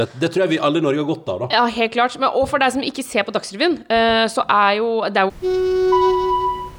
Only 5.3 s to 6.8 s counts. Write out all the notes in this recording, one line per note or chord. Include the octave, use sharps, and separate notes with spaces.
F#4
B5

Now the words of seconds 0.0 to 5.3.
Det, det tror jeg vi alle i Norge har godt av, da. Ja, helt klart. Men, og for deg som ikke ser på Dagsrevyen, eh, så er jo det er